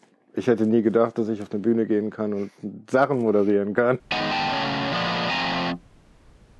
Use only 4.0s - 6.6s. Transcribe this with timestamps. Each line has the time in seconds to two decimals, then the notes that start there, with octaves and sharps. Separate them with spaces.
4.12 D#3 G#3 B3 D#4 F#5 G#5
4.31 G5 A5
4.51 C#3 F#3 A3 C#4
4.90 A#2 F3 G#3 B3 D4
5.30 F3 A3 C4 G#5 A#5